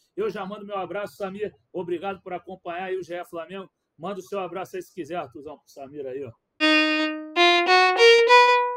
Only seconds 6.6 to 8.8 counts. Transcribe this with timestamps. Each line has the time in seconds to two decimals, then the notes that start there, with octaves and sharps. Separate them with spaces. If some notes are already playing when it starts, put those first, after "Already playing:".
Already playing: D#4
7.37 F4
7.68 F#4
7.98 A#4
8.28 B4